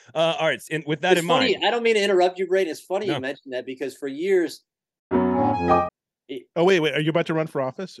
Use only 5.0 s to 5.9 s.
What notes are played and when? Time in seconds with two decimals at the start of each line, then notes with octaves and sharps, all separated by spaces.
5.11 F#2 F#3 B3
5.33 A2 D3 C#4
5.53 F2 G#5
5.68 D#5 G5 D6